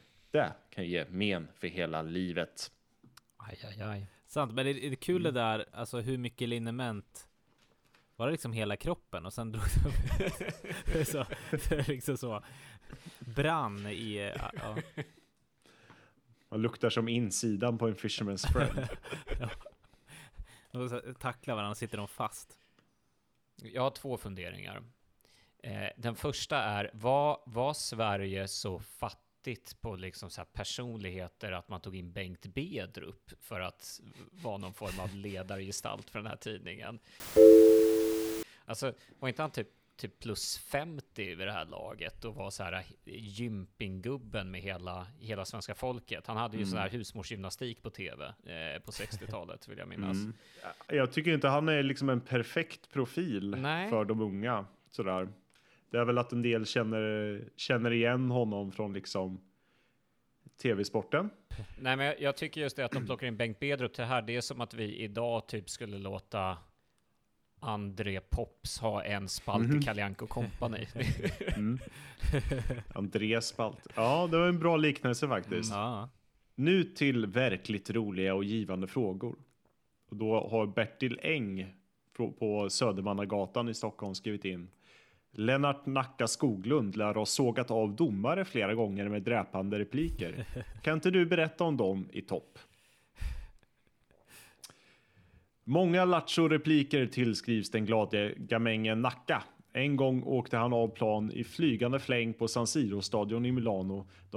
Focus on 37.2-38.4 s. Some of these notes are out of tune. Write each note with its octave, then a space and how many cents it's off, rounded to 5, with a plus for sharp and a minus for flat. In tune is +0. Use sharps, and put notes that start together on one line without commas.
E4 +0 A4 +0 C5 +30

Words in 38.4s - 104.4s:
Alltså, var inte han typ, typ plus 50 vid det här laget och var så här gympinggubben med hela, hela svenska folket? Han hade ju sån här husmorsgymnastik på tv eh, på 60-talet vill jag minnas. Mm. Jag tycker inte han är liksom en perfekt profil Nej. för de unga. Sådär. Det är väl att en del känner, känner igen honom från liksom tv-sporten. Nej, men jag, jag tycker just det att de plockar in Bengt Bedrup till det här. Det är som att vi idag typ skulle låta André Pops ha en spalt i Kalle Anka Company. Andreas Spalt. Ja, det var en bra liknelse faktiskt. Ja, Nu till verkligt roliga och givande frågor. Och då har Bertil Eng på- på Södermannagatan i Stockholm skrivit in. Lennart Nacka Skoglund lär ha sågat av domare flera gånger med dräpande repliker. Kan inte du berätta om dem i topp? Många lattjo-repliker tillskrivs den glade gamängen Nacka. En gång åkte han av plan i flygande fläng på San Siro-stadion i Milano då